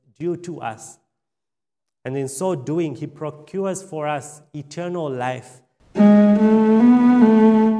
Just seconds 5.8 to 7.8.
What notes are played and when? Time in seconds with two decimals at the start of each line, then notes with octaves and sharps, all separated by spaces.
5.96 G#3
6.39 A3
6.80 B3
7.21 A3